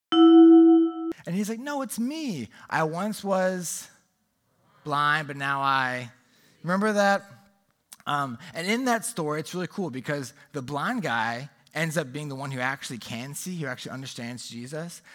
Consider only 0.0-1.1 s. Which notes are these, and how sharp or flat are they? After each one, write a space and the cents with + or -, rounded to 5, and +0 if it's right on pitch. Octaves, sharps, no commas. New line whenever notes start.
E4 +0 F#5 -25